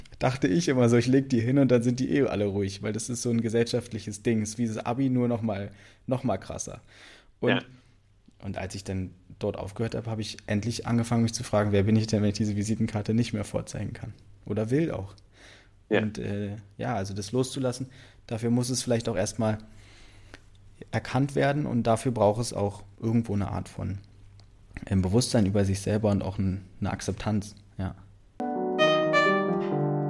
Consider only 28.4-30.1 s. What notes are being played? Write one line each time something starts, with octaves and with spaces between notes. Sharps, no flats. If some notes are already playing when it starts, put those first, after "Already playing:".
Already playing: A3 B3 D4
F#3
D#3 D#5
D#3
D5
G3
F3
D3